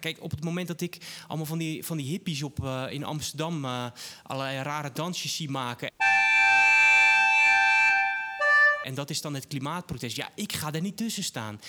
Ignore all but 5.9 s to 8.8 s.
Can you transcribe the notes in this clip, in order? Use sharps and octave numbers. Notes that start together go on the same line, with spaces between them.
G5 A5
D5